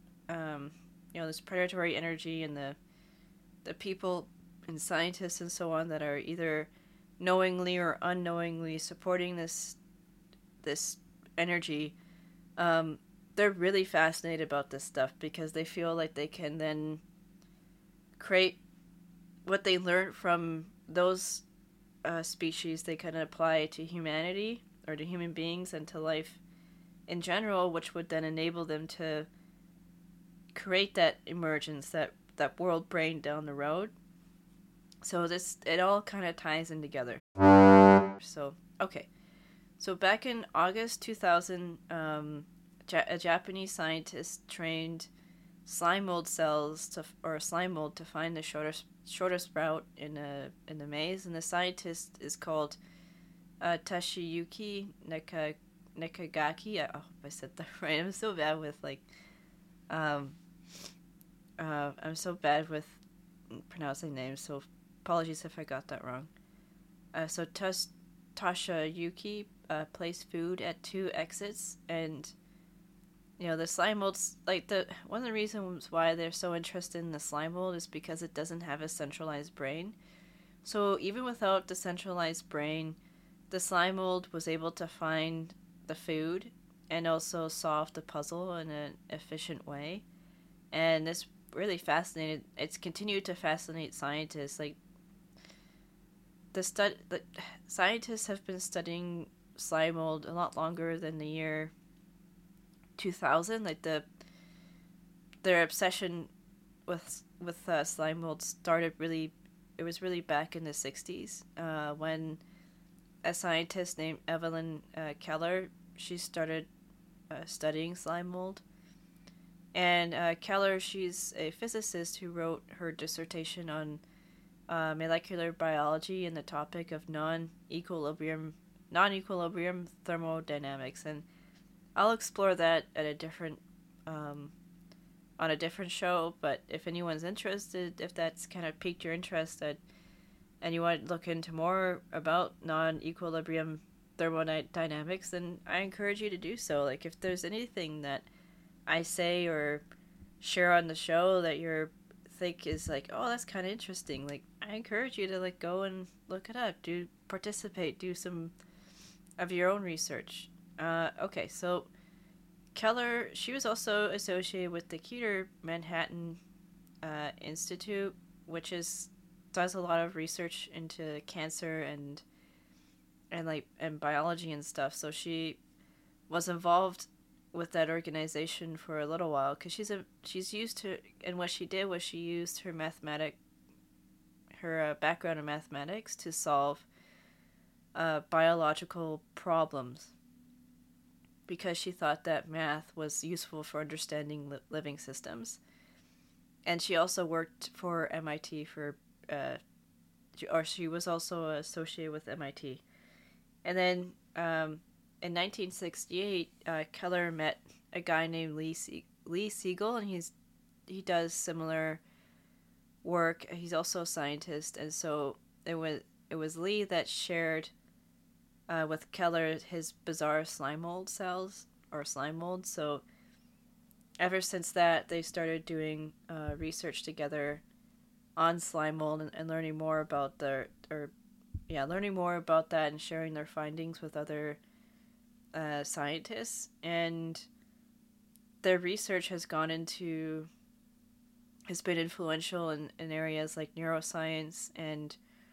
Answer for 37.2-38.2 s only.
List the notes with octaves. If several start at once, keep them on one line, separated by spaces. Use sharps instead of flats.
G2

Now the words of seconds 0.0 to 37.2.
um, you know, this predatory energy and the the people and scientists and so on that are either knowingly or unknowingly supporting this this energy um, they're really fascinated about this stuff because they feel like they can then create what they learned from those uh, species they can apply to humanity or to human beings and to life in general which would then enable them to create that emergence that that world brain down the road so this it all kind of ties in together.